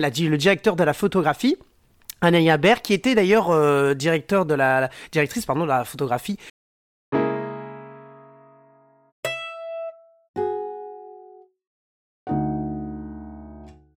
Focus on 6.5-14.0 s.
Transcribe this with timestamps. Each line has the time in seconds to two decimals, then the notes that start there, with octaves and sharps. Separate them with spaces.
7.12 C#3 G#3 A#3 E4
9.25 E5
10.36 F#4 G#4
12.27 D2 D#4 F#5